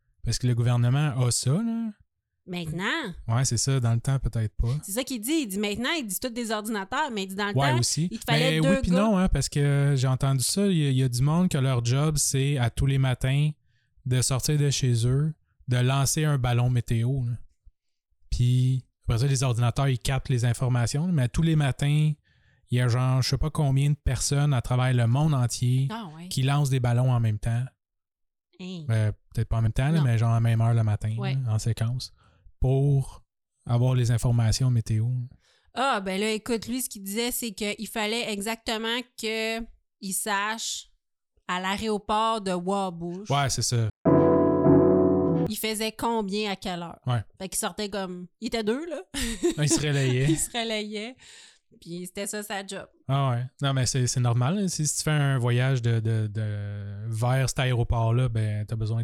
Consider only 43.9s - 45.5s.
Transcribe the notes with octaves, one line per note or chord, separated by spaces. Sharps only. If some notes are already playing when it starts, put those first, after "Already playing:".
F#2 D3 F#3 B3 E4
F#2 D3 F#3 B3 E4
E3 B3